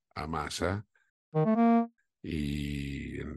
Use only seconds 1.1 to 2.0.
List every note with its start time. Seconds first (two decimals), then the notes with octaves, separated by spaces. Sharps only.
1.35 D#3
1.45 A3
1.56 A#3